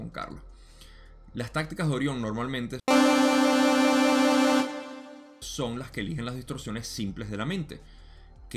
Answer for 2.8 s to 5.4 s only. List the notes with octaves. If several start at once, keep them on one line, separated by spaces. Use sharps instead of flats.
C4 D4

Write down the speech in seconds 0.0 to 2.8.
con Carla. Las tácticas de Orión normalmente